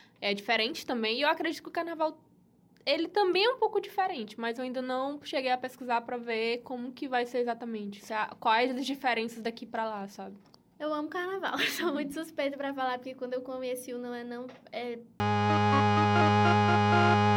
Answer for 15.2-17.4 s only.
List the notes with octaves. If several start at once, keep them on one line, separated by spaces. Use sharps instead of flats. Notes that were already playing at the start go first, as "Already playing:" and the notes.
Already playing: G#2 G#3
D#4
C#4
D#4
F4
D#4
F4
F4
F4